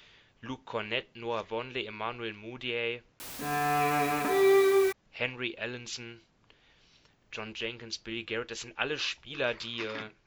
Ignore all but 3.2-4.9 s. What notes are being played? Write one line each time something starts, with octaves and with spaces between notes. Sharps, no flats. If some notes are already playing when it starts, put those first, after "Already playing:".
D3
G4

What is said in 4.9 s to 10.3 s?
Henry Allenson, John Jenkins, Billy Garrett, das sind alle Spieler, die äh,